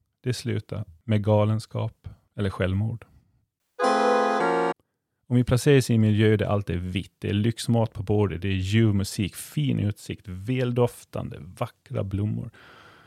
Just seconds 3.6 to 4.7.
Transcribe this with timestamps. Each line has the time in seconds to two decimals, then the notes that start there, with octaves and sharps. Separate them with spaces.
3.80 A3 C4 F4 G#4 B4
4.40 F3 A#3 C#4 F#4 A#4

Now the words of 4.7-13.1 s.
Om vi placeras i en miljö där allt är vitt, det är lyxmat på bordet, det är ljuv musik, fin utsikt, väldoftande, vackra blommor